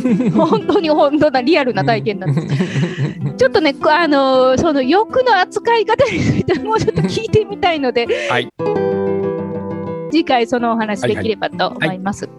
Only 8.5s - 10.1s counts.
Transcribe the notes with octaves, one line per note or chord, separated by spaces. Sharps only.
E3
G#4
G2 G4
G2
E3
E3
G2
G2
E3
E3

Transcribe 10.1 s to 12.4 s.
次回そのお話できればと思います。